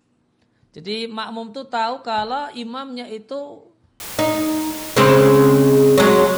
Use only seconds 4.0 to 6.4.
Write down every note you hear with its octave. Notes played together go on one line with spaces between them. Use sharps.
D#4
C#3 G#3 C4
F#3 G#3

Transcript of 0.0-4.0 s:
Jadi makmum itu tahu kalau imamnya itu